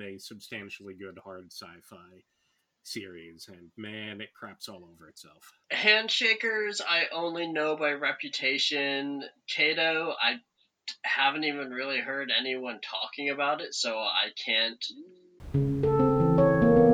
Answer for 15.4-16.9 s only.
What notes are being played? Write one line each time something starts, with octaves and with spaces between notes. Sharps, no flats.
C#3
A4
C4
E3
C#5
A#3
B3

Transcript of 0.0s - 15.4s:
a substantially good hard sci-fi series, and man, it craps all over itself. Handshakers, I only know by reputation. Kado, I haven't even really heard anyone talking about it, so I can't.